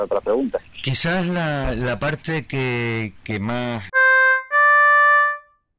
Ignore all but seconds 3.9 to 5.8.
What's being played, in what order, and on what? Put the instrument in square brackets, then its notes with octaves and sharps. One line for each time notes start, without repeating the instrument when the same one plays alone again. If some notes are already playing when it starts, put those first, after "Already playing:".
[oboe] C5
D5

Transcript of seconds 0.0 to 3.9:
otras preguntas. Quizás la, la parte que, que más...